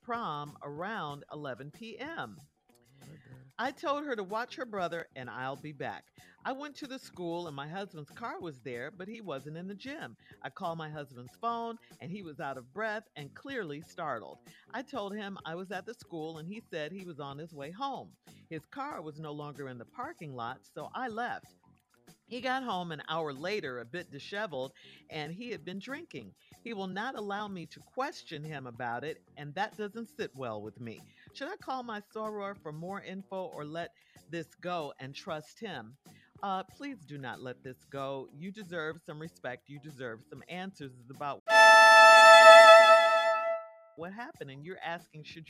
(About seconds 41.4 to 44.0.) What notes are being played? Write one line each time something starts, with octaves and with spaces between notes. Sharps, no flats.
E5 A5